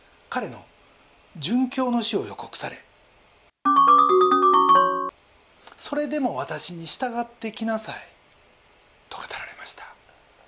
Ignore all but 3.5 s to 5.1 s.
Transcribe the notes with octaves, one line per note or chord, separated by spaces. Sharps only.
C#4 D6
C#6
B4 D6
D#6
F#4 D#6
D#6
C#4 D#6
D6
E4 C#6
C#6
C#5 C6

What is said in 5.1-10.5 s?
それでも私に従ってきなさい。と語られました。